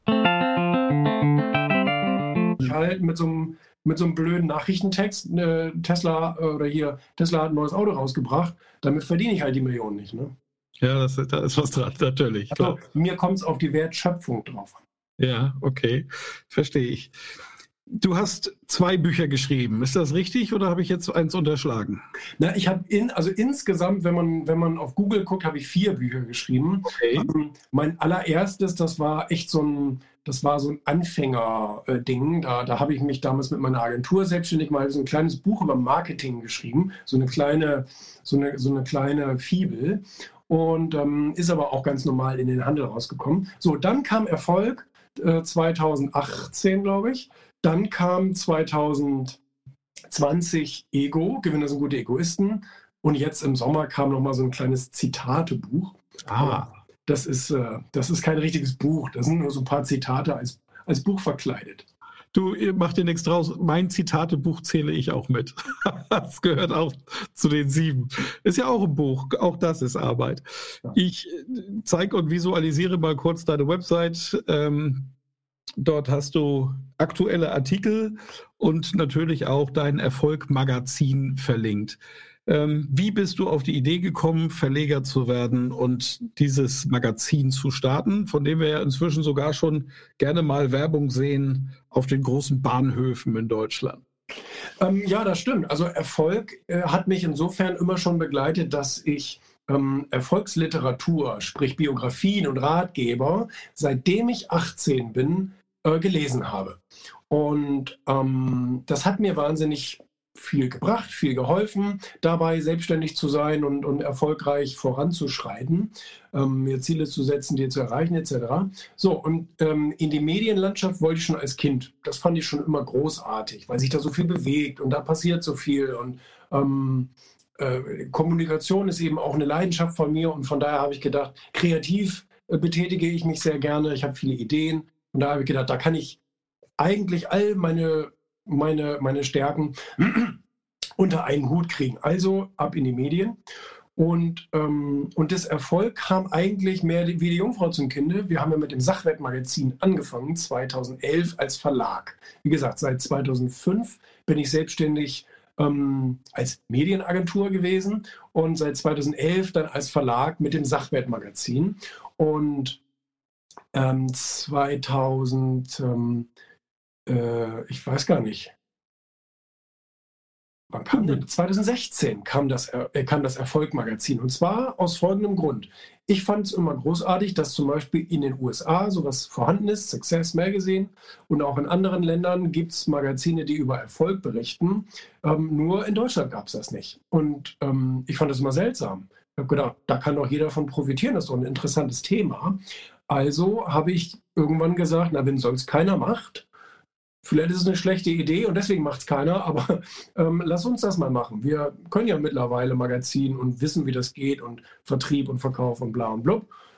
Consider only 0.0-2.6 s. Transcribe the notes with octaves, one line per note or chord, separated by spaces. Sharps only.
A3 C4
F3 F5 A5
C4
F3
C4
D3
A3 C4
D3
A3 C4
D3 E5 G5
G3 C4 E5 G5
D3 D5 F5
G3 C4
D3
F3 A3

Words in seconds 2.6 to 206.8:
ich halt mit so einem mit so einem blöden Nachrichtentext, äh, Tesla äh, oder hier, Tesla hat ein neues Auto rausgebracht, damit verdiene ich halt die Millionen nicht. Ne? Ja, das, da ist was dran, natürlich. Also, mir kommt es auf die Wertschöpfung drauf an. Ja, okay, verstehe ich. Du hast zwei Bücher geschrieben. Ist das richtig oder habe ich jetzt eins unterschlagen? Na, ich habe in, also insgesamt, wenn man, wenn man auf Google guckt, habe ich vier Bücher geschrieben. Okay. Ähm, mein allererstes, das war echt so ein, das war so ein Anfänger-Ding. Da, da habe ich mich damals mit meiner Agentur selbstständig mal so ein kleines Buch über Marketing geschrieben. So eine kleine, so eine, so eine kleine Fibel. Und ähm, ist aber auch ganz normal in den Handel rausgekommen. So, dann kam Erfolg. 2018, äh, glaube ich. Dann kam 2020 Ego, Gewinner sind gute Egoisten. Und jetzt im Sommer kam noch mal so ein kleines Zitatebuch. Ah. Das ist, äh, das ist kein richtiges Buch. Das sind nur so ein paar Zitate als, als Buch verkleidet. Du mach dir nichts draus. Mein Zitatebuch zähle ich auch mit. das gehört auch zu den sieben. Ist ja auch ein Buch. Auch das ist Arbeit. Ich zeige und visualisiere mal kurz deine Website. Ähm, Dort hast du aktuelle Artikel und natürlich auch dein Erfolg-Magazin verlinkt. Ähm, wie bist du auf die Idee gekommen, Verleger zu werden und dieses Magazin zu starten, von dem wir ja inzwischen sogar schon gerne mal Werbung sehen auf den großen Bahnhöfen in Deutschland? Ähm, ja, das stimmt. Also Erfolg äh, hat mich insofern immer schon begleitet, dass ich ähm, Erfolgsliteratur, sprich Biografien und Ratgeber, seitdem ich 18 bin, äh, gelesen habe. Und ähm, das hat mir wahnsinnig viel gebracht, viel geholfen, dabei selbstständig zu sein und, und erfolgreich voranzuschreiten, ähm, mir Ziele zu setzen, die zu erreichen, etc. So, und ähm, in die Medienlandschaft wollte ich schon als Kind. Das fand ich schon immer großartig, weil sich da so viel bewegt und da passiert so viel. Und ähm, äh, Kommunikation ist eben auch eine Leidenschaft von mir und von daher habe ich gedacht, kreativ äh, betätige ich mich sehr gerne. Ich habe viele Ideen und da habe ich gedacht, da kann ich eigentlich all meine, meine, meine Stärken unter einen Hut kriegen. Also ab in die Medien. Und, ähm, und das Erfolg kam eigentlich mehr wie die Jungfrau zum Kinde. Wir haben ja mit dem Sachwertmagazin angefangen, 2011 als Verlag. Wie gesagt, seit 2005 bin ich selbstständig ähm, als Medienagentur gewesen und seit 2011 dann als Verlag mit dem Sachwertmagazin. Und ähm, 2000, ähm, äh, ich weiß gar nicht. Wann kam denn? 2016 kam das, äh, kam das Erfolg-Magazin. Und zwar aus folgendem Grund. Ich fand es immer großartig, dass zum Beispiel in den USA sowas vorhanden ist, Success Magazine, und auch in anderen Ländern gibt es Magazine, die über Erfolg berichten. Ähm, nur in Deutschland gab es das nicht. Und ähm, ich fand das immer seltsam. Ich habe gedacht, da kann doch jeder von profitieren, das ist doch ein interessantes Thema. Also habe ich irgendwann gesagt, na, wenn sonst keiner macht, Vielleicht ist es eine schlechte Idee und deswegen macht es keiner, aber ähm, lass uns das mal machen. Wir können ja mittlerweile Magazin und wissen, wie das geht und Vertrieb und Verkauf und bla und blub.